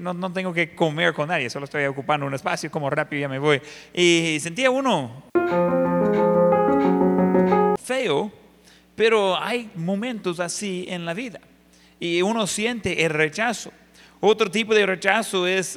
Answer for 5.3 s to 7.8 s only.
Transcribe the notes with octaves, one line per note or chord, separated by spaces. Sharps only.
F4
F3
C4
F3
G#3
F3
F3
G#4
C#4
F#3
F#3
F#3
F#3
G#4